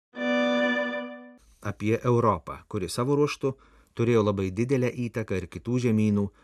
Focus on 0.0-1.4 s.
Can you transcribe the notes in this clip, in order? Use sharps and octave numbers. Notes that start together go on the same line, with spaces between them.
B3 D5